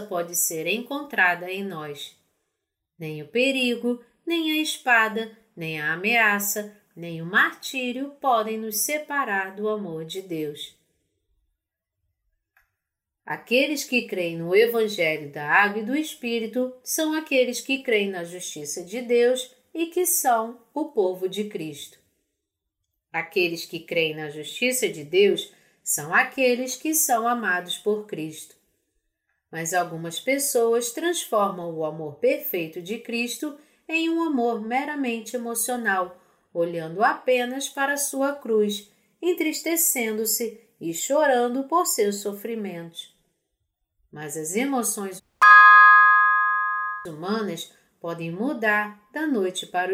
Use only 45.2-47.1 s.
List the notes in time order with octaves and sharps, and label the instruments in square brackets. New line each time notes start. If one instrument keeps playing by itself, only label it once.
[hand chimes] C6 D#6 G#6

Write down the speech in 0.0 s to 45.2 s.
pode ser encontrada em nós. Nem o perigo, nem a espada, nem a ameaça, nem o martírio podem nos separar do amor de Deus. Aqueles que creem no Evangelho da Água e do Espírito são aqueles que creem na justiça de Deus e que são o povo de Cristo. Aqueles que creem na justiça de Deus são aqueles que são amados por Cristo. Mas algumas pessoas transformam o amor perfeito de Cristo em um amor meramente emocional, olhando apenas para sua cruz, entristecendo-se e chorando por seus sofrimentos. Mas as emoções